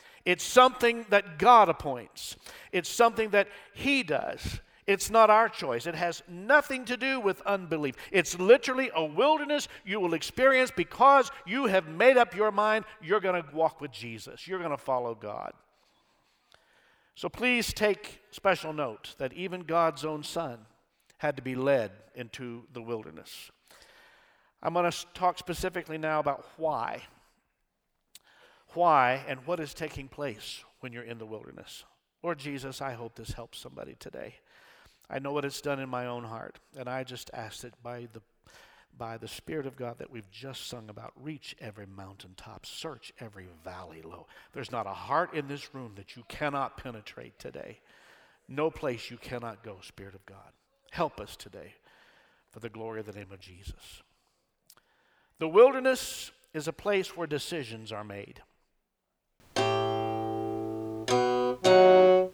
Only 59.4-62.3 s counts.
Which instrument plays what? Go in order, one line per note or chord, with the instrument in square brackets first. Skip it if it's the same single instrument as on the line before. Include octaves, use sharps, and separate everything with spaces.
[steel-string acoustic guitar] A2 G4
B2 B3
[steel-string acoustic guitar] D#2 D#4 F#5 [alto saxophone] F#3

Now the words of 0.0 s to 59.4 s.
It's something that God appoints, it's something that He does. It's not our choice. It has nothing to do with unbelief. It's literally a wilderness you will experience because you have made up your mind you're going to walk with Jesus, you're going to follow God. So please take special note that even God's own Son had to be led into the wilderness. I'm going to talk specifically now about why. Why and what is taking place when you're in the wilderness. Lord Jesus, I hope this helps somebody today. I know what it's done in my own heart, and I just ask that by the by the Spirit of God that we've just sung about, reach every mountaintop, search every valley low. There's not a heart in this room that you cannot penetrate today. No place you cannot go, Spirit of God. Help us today for the glory of the name of Jesus. The wilderness is a place where decisions are made,